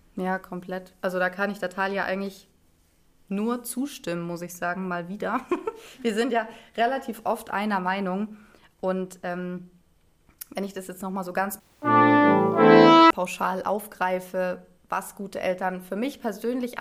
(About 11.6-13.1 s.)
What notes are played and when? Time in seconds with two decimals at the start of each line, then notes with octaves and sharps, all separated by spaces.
11.84 A#2 A3 C4 D4
12.20 A2 E3 G3
12.55 E2 D3 A3 C4 E4